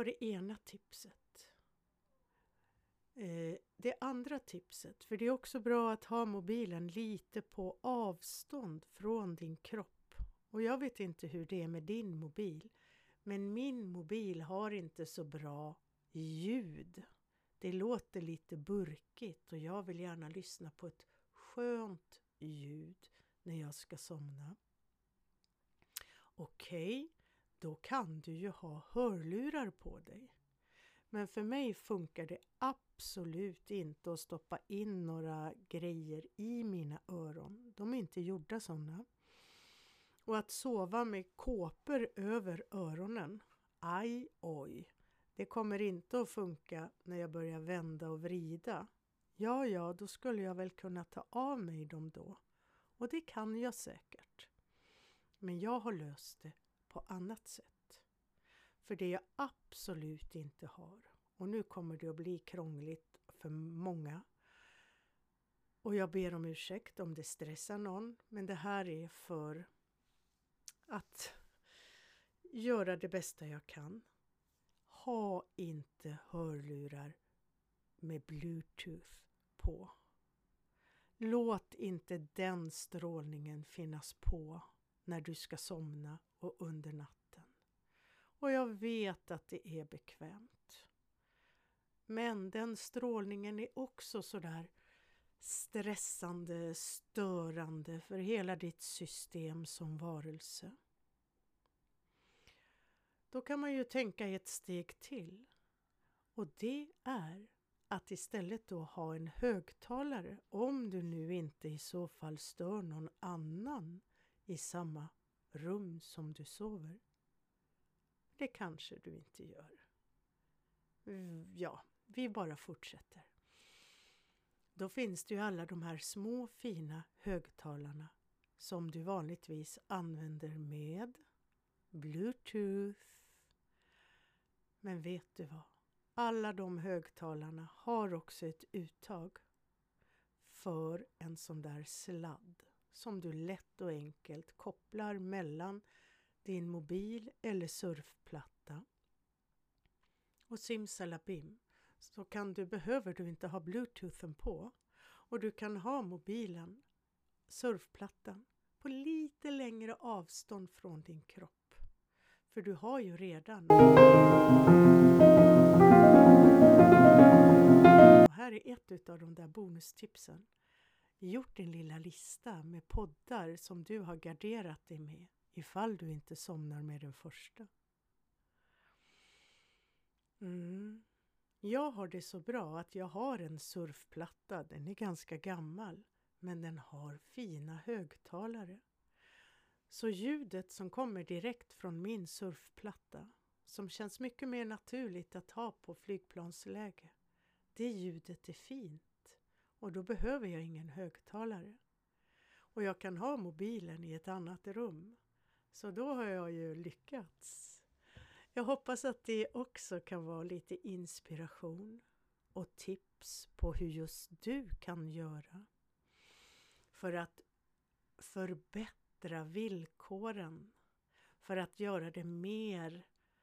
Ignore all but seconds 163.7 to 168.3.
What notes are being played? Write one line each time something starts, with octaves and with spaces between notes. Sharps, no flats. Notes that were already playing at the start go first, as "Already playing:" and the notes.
Already playing: D#3 G#4
C3 A#4
C3 C5
D#3
D#3
C3
F3
C3
C3
F3 D#4
F3 D#4
C3
F3
G4
A#2 F4
D#4
A#2
C#4
F3 C4
F3 C#4
A#2 D#4
F3 F4
C3 F4
D#4
C3 C#4
F3
F3
C3
F3 F4
A#2 D#4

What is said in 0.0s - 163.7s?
det ena tipset. Eh, det andra tipset, för det är också bra att ha mobilen lite på avstånd från din kropp. Och jag vet inte hur det är med din mobil, men min mobil har inte så bra ljud. Det låter lite burkigt och jag vill gärna lyssna på ett skönt ljud när jag ska somna. Okej, okay, då kan du ju ha hörlurar på dig. Men för mig funkar det absolut inte att stoppa in några grejer i mina öron. De är inte gjorda sådana. Och att sova med kåpor över öronen, aj oj, det kommer inte att funka när jag börjar vända och vrida. Ja, ja, då skulle jag väl kunna ta av mig dem då. Och det kan jag säkert. Men jag har löst det på annat sätt. För det jag absolut inte har, och nu kommer det att bli krångligt för många, och jag ber om ursäkt om det stressar någon, men det här är för att göra det bästa jag kan. Ha inte hörlurar med bluetooth på. Låt inte den strålningen finnas på när du ska somna och under natten. Och jag vet att det är bekvämt. Men den strålningen är också sådär stressande, störande för hela ditt system som varelse. Då kan man ju tänka ett steg till. Och det är att istället då ha en högtalare om du nu inte i så fall stör någon annan i samma rum som du sover. Det kanske du inte gör. Ja, vi bara fortsätter. Då finns det ju alla de här små fina högtalarna som du vanligtvis använder med Bluetooth. Men vet du vad? Alla de högtalarna har också ett uttag för en sån där sladd som du lätt och enkelt kopplar mellan din mobil eller surfplatta. Och simsalabim så kan du, behöver du inte ha bluetoothen på och du kan ha mobilen, surfplattan, på lite längre avstånd från din kropp. För du har ju redan,